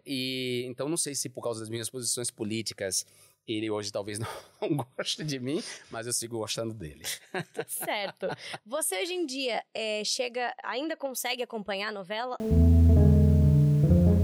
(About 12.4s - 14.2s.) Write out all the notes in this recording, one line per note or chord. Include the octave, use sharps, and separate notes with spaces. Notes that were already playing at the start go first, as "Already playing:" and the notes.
Already playing: A3
E2
A3
D3 G#3
D3
E3
F2 F3
G#3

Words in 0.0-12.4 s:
E então não sei se por causa das minhas posições políticas ele hoje talvez não, não goste de mim, mas eu sigo gostando dele. Certo. Você hoje em dia é, chega, ainda consegue acompanhar a novela?